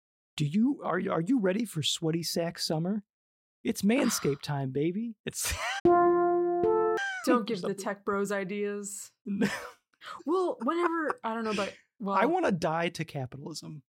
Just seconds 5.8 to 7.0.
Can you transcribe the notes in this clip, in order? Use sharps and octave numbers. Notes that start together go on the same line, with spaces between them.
F4
A4